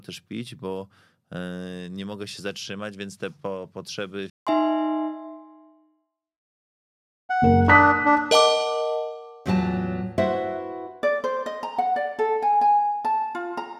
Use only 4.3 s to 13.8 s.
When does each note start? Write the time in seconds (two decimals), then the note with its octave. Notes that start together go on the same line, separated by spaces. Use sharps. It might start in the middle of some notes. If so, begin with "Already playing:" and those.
4.47 D#4 E5 G#5 C6
7.30 F#5
7.42 F#1 A#4
7.68 D4 D#6 F#6 B6
8.05 D4
8.31 A#4 D#5 F#5 A5 D6
9.46 E2 A2 F#3 F4 G5 A5
10.18 E4 F#4 B4 C5 E5 F#5
11.03 D5
11.24 C5
11.46 D#5
11.63 A#5
11.78 F#5
11.96 D5
12.19 A4
12.42 G#5
12.61 G#5
13.05 A5
13.35 F4
13.57 A#5